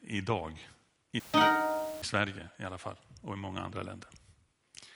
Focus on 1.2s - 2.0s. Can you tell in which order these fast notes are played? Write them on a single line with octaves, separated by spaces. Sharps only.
D#4 F#5 A#4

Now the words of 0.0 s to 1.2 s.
idag. I